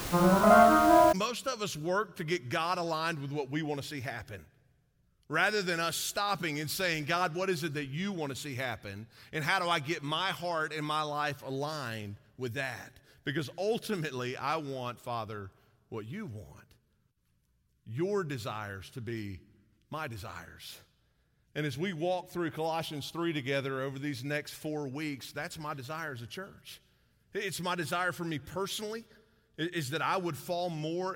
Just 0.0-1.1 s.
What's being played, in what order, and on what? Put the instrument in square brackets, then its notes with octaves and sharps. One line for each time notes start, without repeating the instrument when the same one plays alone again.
[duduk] F3
F#3
G3
[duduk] G#3 [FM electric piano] E5
[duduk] A3 [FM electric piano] D#5 F5
[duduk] D#4
E4